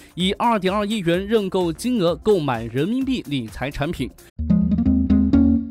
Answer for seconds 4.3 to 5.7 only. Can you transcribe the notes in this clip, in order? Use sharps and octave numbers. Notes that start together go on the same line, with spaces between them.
D#2
F3 G#3
D#2
G#3
A#3
D#2 G#3 C4
D#2 G#3 C4
D#2 A#3 C#4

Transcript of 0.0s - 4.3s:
以二点二亿元认购金额购买人民币理财产品。